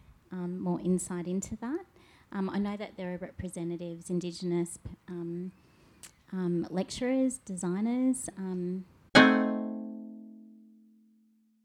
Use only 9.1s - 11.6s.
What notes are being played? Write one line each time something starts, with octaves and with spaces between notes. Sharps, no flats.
A3 C4 D#4 F#5 G#5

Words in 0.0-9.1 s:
um, more insight into that. Um, I know that there are representatives, Indigenous um, um lecturers, designers, um,